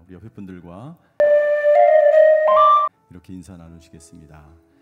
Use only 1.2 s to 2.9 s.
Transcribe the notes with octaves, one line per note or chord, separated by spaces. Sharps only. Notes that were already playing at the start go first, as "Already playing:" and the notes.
Already playing: D5
F5
D#5
D5
D#5
C6
D6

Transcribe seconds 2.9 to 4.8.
이렇게 인사 나누시겠습니다.